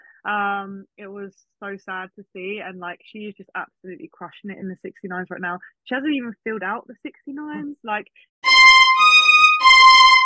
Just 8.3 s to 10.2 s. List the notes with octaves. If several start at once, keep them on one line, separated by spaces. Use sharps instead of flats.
C6
D#6
C6